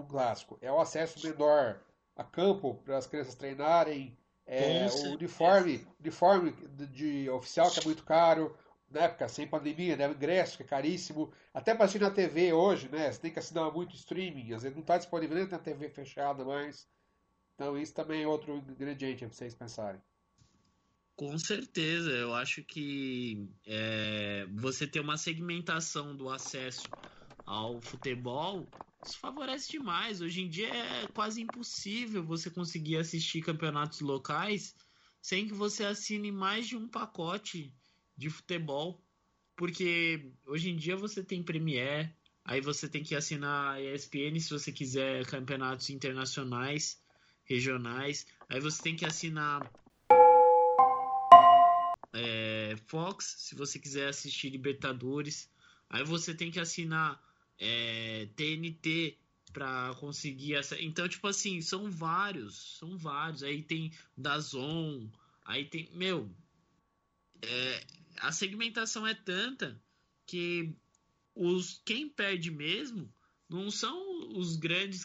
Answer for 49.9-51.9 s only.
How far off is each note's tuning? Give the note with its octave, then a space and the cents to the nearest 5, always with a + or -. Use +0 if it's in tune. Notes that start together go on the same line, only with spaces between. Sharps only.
B4 +25 G#5 +30
G5 +0 C6 +0
F5 +0 C6 +0